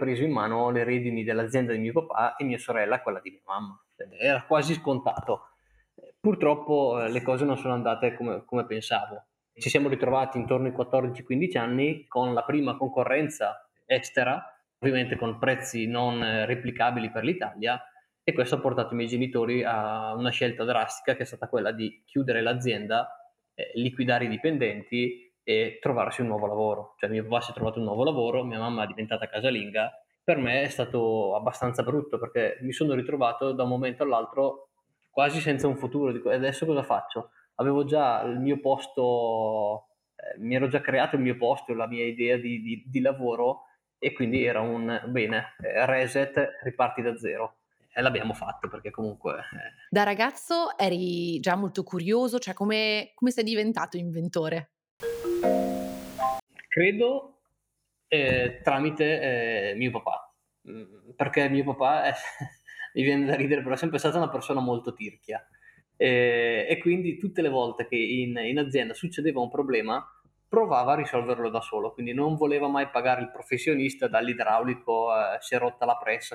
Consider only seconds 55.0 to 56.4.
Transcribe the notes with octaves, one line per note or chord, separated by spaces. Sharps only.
A#4
F4
G3 C4 A#4 C5 D#5 F5
E5 G5 C6